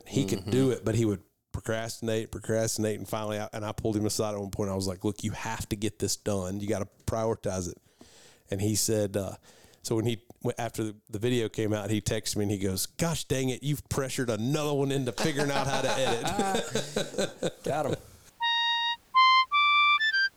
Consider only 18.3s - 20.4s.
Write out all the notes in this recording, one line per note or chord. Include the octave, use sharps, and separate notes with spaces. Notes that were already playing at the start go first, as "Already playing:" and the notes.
A#5
C6
D6
A6
G6